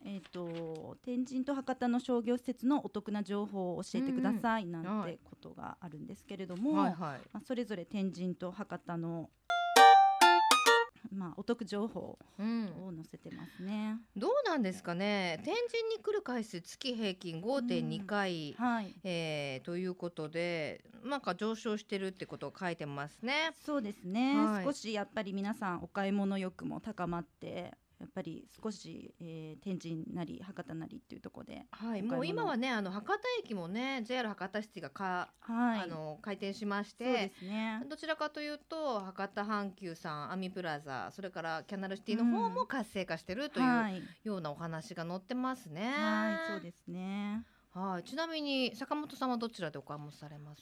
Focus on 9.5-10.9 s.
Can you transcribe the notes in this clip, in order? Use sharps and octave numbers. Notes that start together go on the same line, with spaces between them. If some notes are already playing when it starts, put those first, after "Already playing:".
Already playing: F5
A#4 D5 G5
F4 A5
D#6
A#4 D5